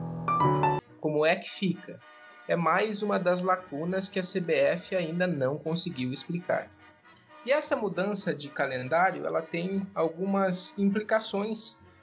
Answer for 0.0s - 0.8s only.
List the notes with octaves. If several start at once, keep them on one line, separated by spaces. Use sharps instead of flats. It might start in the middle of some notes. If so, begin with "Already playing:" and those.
Already playing: E1 E2 E3
D6
D2 D3 F#3 B5
A5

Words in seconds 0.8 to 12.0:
como é que fica? É mais uma das lacunas que a CBF ainda não conseguiu explicar. E essa mudança de calendário, ela tem algumas implicações